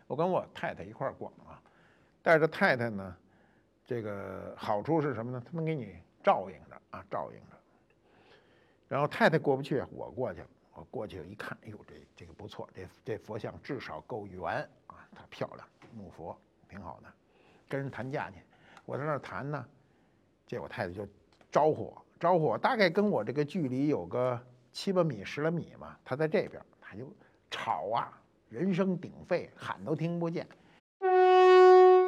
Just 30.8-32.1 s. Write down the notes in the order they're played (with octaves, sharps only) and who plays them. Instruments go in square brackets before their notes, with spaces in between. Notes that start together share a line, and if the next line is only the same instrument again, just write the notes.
[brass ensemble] F#4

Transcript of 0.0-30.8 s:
我跟我太太一块儿逛啊，带着太太呢，这个好处是什么呢？他能给你。照应着啊，照应着。然后太太过不去，我过去。我过去一看，哎呦，这这个不错，这这佛像至少够圆啊，它漂亮，木佛挺好的。跟人谈价去，我在那儿谈呢，这我太太就招呼我，招呼我，大概跟我这个距离有个七八米、十来米嘛。他在这边，他就吵啊，人声鼎沸，喊都听不见。